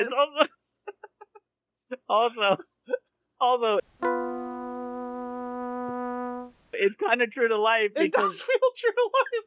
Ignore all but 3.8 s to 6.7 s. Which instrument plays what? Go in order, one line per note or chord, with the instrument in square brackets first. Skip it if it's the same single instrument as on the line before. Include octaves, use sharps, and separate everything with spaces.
[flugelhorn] B3 [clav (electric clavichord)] F4 B4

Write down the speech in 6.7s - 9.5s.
it's kind of true to life it does feel true to life.